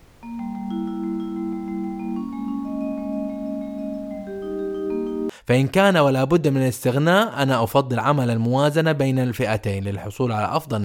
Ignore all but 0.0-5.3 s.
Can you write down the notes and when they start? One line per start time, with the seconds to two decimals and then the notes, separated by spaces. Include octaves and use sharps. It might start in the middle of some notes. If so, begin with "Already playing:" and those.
0.23 A#3
0.39 G3
0.55 G3
0.71 E4
0.88 E4
1.03 G3
1.20 E4
1.36 G3
1.52 G3
1.68 G3
1.84 G3
2.00 A#3
2.16 C#4
2.33 G#3
2.48 C#4
2.65 D#5
2.81 D#5
2.98 G#3
3.13 D#5
3.30 G#3
3.46 D#5
3.61 G#3
3.78 D#5
3.94 D#5
4.11 G3
4.27 G4
4.42 D#4
4.59 G4
4.74 D#4
4.90 A#3
5.07 D#4